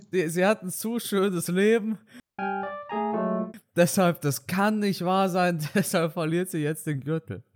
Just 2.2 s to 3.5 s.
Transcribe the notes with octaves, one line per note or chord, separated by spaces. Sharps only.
G3 G5 G#5 F6
D5
A3 G#4 G#5 A#5
F#3 G#3 A3 F4